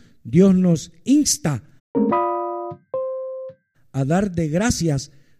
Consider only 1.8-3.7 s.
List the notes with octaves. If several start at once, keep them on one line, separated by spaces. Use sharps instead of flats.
G#3 A3 C4 C#4 A#4
F4 D5 F5 B5 D#6
C5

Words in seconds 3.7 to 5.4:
a dar de gracias